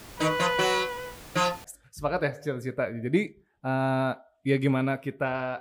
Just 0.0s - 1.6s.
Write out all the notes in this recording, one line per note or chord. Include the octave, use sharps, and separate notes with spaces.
D#3 D#4 B4
F3 F4
F#3 F#4
F3 F4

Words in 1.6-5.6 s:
Sepakat ya cita-cita. Jadi eh, ya gimana kita